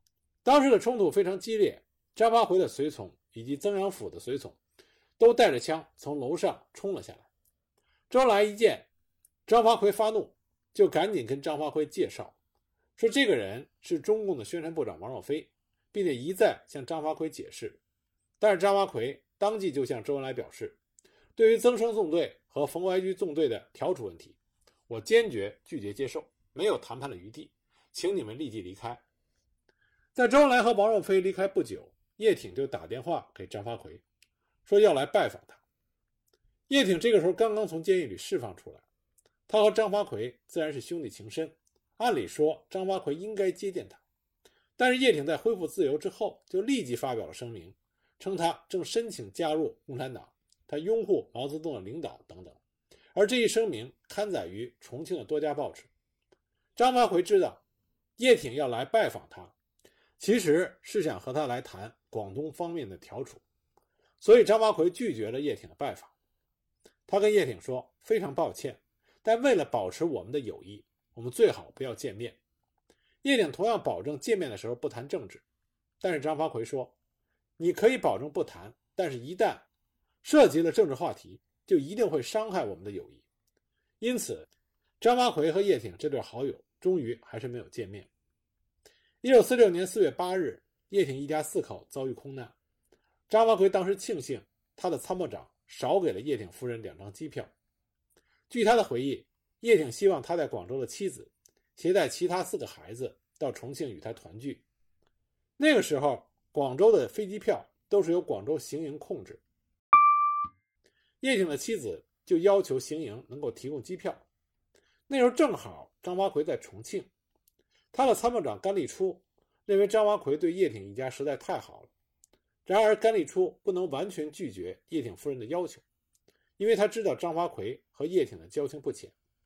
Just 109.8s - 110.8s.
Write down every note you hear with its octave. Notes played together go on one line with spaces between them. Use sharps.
D6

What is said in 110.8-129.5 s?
叶挺的妻子就要求行营能够提供机票。那时候正好张发奎在重庆，他的参谋长甘立初认为张发奎对叶挺一家实在太好了。然而甘立初不能完全拒绝叶挺夫人的要求，因为他知道张发奎和叶挺的交情不浅，